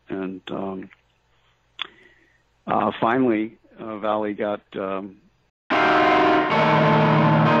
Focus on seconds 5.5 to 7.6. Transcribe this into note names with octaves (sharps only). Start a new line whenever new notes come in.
D#4 F#4 G4 E5 F5
A#2 D#3 A3 A4 C#5
A#2 D#4